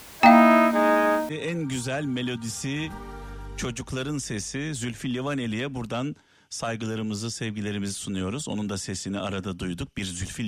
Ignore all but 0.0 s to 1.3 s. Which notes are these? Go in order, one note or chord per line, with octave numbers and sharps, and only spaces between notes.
A#3 D#4 E4 F5 G5
G#3 D#4